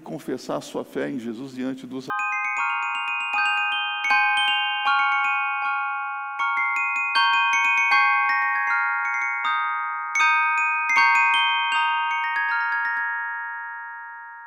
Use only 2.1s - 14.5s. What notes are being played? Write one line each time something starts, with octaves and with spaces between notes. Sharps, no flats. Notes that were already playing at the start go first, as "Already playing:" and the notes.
Already playing: G#5 C6 D#6 G6
D#7
C7
C#7
A#5 C#6 F6 D#7
F7
D#7
F7
D#7
F7
G#5 D#6 G6 D#7
F7
D#7
G7
C#7
G#5 C6 G6 D#7
G7
F7
G#5 C#6 F6
C#7
C#7
D#7
G#5 C#6 F6
A#5 C#6 F6 C#7
C7
D#7
D#7
A#5 C#6 G6 G7
D#7
C#7
D#7
C#7
G#5 C#6 G6 C7
A#6
A#6
G#6
A#5 F6 C7
C#7
C7
C#7
A#5 D#6 G6
C#7
A#5 D#6 G6 D#7
D#7
C7
A#5 C#6 G6 C#7
D#7
G7
A#5 D#6 G6 F7
C#7
A#6
G#6
A#5 F6 G#6
A#6
G#6
A#6
G#6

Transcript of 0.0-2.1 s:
confessar a sua fé em Jesus diante dos